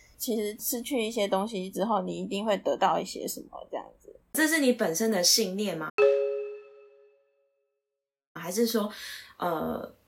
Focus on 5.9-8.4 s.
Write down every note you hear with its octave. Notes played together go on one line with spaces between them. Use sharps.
G#4 C#5